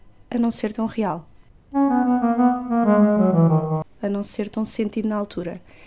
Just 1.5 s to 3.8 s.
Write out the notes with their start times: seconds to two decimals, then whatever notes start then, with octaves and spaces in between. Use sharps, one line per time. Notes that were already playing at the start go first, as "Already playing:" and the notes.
1.74 C#4
1.90 B3
2.05 B3
2.21 A#3
2.38 B3
2.70 A#3
2.85 G#3
3.02 G#3
3.18 F#3
3.33 E3
3.49 D#3
3.66 D#3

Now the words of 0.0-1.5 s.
a não ser tão real